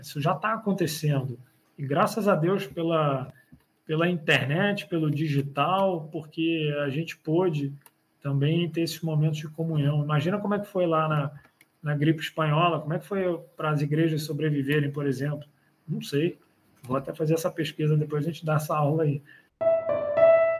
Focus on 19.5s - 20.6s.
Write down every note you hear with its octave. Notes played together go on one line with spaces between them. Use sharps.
E5
D5
E5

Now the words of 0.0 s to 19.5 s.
Isso já está acontecendo. E graças a Deus pela, pela internet, pelo digital, porque a gente pôde também ter esses momentos de comunhão. Imagina como é que foi lá na, na gripe espanhola, como é que foi para as igrejas sobreviverem, por exemplo. Não sei. Vou até fazer essa pesquisa, depois a gente dá essa aula aí.